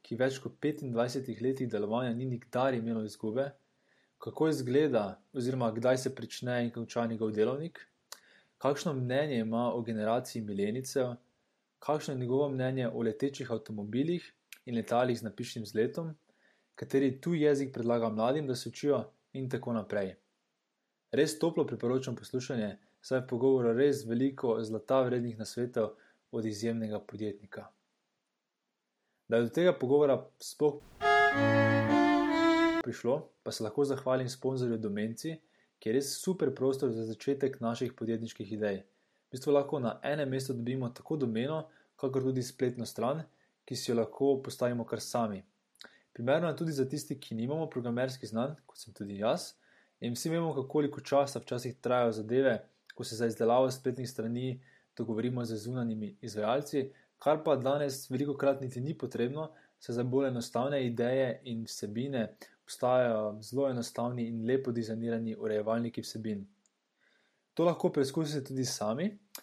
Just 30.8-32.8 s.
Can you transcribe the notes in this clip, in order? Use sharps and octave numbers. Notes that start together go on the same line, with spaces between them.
G#4 F5
A2 C#4
D4 F4
E4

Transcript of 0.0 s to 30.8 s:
ki več kot 25 letih delovanja ni nikdar imelo izgube, kako izgleda oziroma kdaj se prične in konča njegov delovnik, kakšno mnenje ima o generaciji milenicev, kakšno je njegovo mnenje o letečih avtomobilih in letalih z napišnim zletom, kateri tu jezik predlaga mladim, da se učijo? In tako naprej. Res toplo priporočam poslušanje, saj je v pogovoru res veliko zlata vrednih nasvetov od izjemnega podjetnika. Da je do tega pogovora sploh